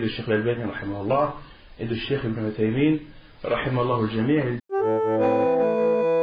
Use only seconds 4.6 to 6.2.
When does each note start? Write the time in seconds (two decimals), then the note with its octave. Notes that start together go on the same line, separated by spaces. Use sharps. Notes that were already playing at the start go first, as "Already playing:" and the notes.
4.72 G4
4.80 A2 A4
5.00 A2
5.19 C4 B4
5.39 E3
5.58 A3 B4
5.77 E3
5.97 E3